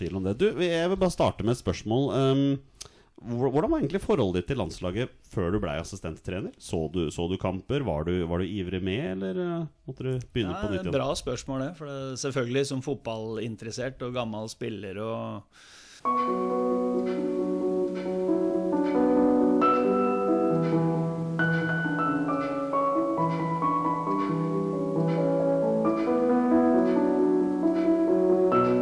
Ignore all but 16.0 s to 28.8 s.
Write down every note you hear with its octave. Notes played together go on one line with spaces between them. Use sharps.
B3 C#6
F#3
B3
F#3
F#3
D4
F#3
F#3
F#3
F#3
E4
F#3
D4
B3
D4
F#3
B3 E6
G3
B3
E4
E3
E3
E3
E3
E3 F#6
E3
F#6
D4
E6
C#3
C#4 D6
C#4
C#4 C#6
E4
E3 B5
E3 B5
D4 C#6
D4 B5
G3 C#6
E3
G3
C#4
E3
C#4
C#4
A3
E4 D6
B3
B3
E4
F#3
D4
F#3
F#3
E4
E4
F#3
F#3
B2 E6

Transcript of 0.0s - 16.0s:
tvil om det. Du, Jeg vil bare starte med et spørsmål. Um, hvordan var egentlig forholdet ditt til landslaget før du ble assistenttrener? Så du, så du kamper? Var du, var du ivrig med, eller uh, måtte du begynne Ja, på nytt? igjen? bra spørsmål, det. For det, selvfølgelig som fotballinteressert og gammel spiller og,